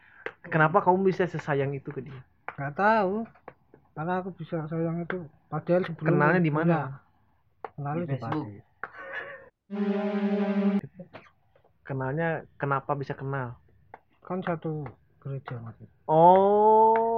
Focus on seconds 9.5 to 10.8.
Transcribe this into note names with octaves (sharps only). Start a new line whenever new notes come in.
G3 G#3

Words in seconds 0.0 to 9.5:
Kenapa kamu bisa sesayang itu ke dia? nggak tahu karena aku bisa sayang itu padahal sebelum Kenalnya di mana? Kenalnya Di Facebook.